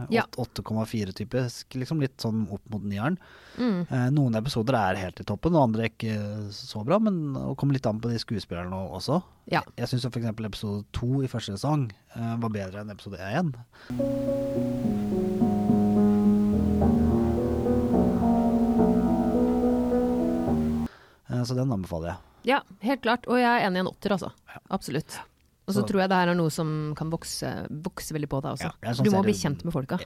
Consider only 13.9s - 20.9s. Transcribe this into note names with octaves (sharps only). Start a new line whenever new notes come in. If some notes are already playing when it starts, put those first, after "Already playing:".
Already playing: B2
C#4
C#4
B2
G#2
F#3
G#2
G#2
G#3
G#3
E1
D#2
A#2
B3
B3
B1
A#3
A#3
B1
E4
B3
B3
B3
E4
D#2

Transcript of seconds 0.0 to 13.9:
Ja. 8,4 typisk, liksom litt sånn opp mot nieren. Mm. Eh, noen episoder er helt i toppen, og andre er ikke så bra, men det kommer litt an på de skuespillerne også. Ja. Jeg syns f.eks. episode to i første sesong eh, var bedre enn episode én,